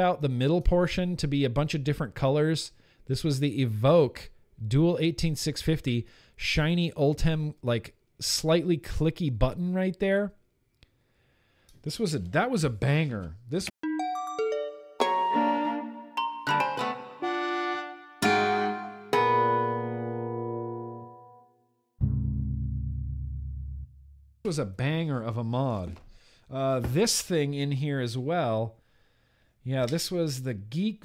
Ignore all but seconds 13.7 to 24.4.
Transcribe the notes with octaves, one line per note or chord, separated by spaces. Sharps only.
D#4
F#5
D6
D6
A4
D5
F#3 C#5 A#5
A#3 D4
A#5 C6
D3 G3 A#3 A5 B5 F#6
C5 G#5 E7
A3 B3 B4
D4 F4 F#5
G#2 G#3 F4 F#4 G#4 G5 D7
A#2 B3 G#4 A#4
C#2 G#2 C3 G#3